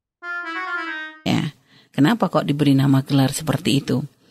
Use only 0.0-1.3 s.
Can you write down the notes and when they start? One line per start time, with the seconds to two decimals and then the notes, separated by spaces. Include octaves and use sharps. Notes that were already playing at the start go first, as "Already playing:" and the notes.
0.23 F4
0.45 E4
0.55 F#4
0.66 F4
0.77 E4
0.87 D#4